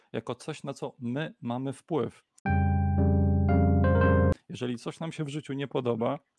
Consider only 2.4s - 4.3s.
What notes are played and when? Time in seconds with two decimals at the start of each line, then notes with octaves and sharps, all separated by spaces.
2.45 F2 C#3 G3 G5
2.98 F2 C#3 G3
3.49 F2 C#3 G3 F5
3.84 C5
3.95 A#4
4.01 F2 C#3 G3 C5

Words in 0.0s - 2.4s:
jako coś, na co my mamy wpływ.